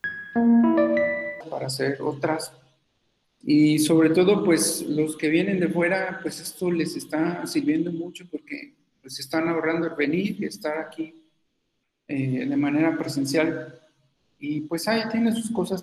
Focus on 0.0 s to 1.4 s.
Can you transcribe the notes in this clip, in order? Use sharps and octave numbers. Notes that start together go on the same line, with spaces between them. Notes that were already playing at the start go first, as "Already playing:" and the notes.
G#6
A#3
E4
D5
B6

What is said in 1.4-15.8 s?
para hacer otras. Y sobre todo, pues los que vienen de fuera, pues esto les está sirviendo mucho porque pues están ahorrando el venir y estar aquí eh, de manera presencial. Y pues ahí tiene sus cosas